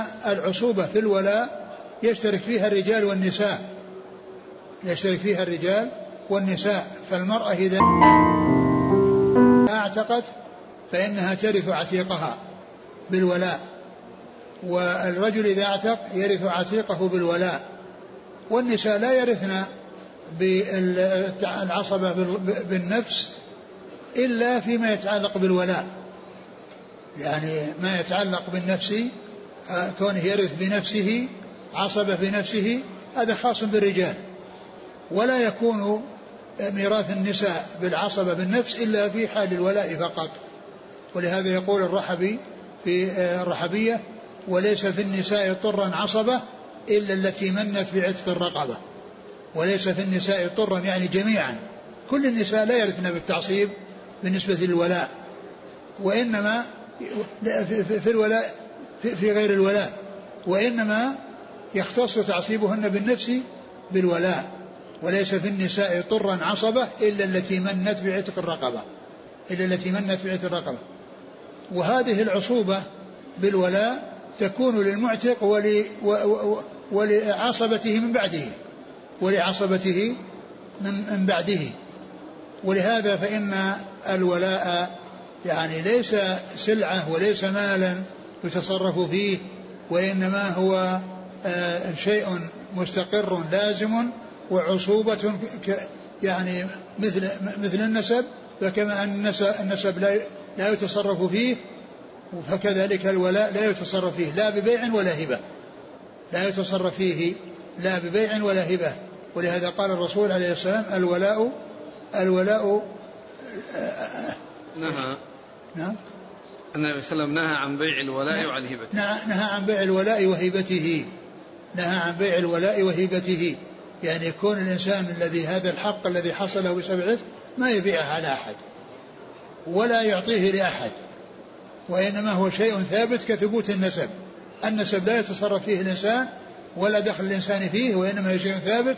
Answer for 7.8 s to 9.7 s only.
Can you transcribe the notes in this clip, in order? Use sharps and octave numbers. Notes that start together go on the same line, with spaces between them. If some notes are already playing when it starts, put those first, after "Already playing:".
Already playing: F3 A#3 A#5 C6 C#6
D#4 A5 B5
C3
G3
B3